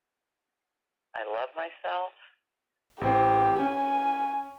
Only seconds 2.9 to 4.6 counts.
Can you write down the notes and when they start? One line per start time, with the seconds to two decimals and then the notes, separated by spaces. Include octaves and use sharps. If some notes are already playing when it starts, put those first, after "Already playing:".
3.01 A1 C4 G4 C5
3.59 C#4 G#5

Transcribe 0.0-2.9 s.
I love myself.